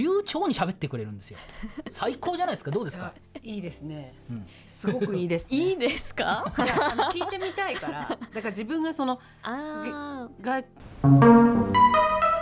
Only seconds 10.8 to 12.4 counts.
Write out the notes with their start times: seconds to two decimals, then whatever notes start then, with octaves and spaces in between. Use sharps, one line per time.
11.04 C#3
11.22 A#3
11.55 G2
11.74 B5
11.94 D#5
12.22 E5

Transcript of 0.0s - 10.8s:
流暢に喋ってくれるんですよ。最高じゃないですか。どうですか、い。いですね。うん。すごくいいです、ね、 いいですか？聞いてみたいからだから自分がその外